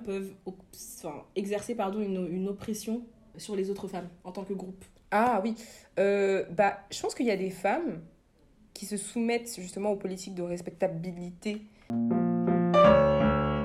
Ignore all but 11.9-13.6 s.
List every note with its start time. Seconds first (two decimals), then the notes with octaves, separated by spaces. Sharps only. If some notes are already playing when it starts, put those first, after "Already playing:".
Already playing: A#2
12.10 F3
12.47 F3
12.74 D5
12.84 D2 C#5
13.20 D2